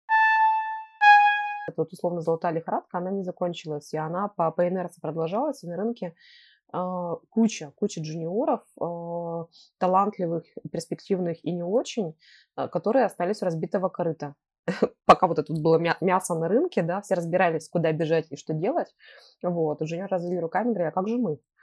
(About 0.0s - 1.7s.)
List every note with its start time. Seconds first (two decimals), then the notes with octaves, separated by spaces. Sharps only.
0.10 A5
1.02 G#5